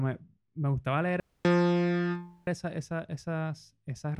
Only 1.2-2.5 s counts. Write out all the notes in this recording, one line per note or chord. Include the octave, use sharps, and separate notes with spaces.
F3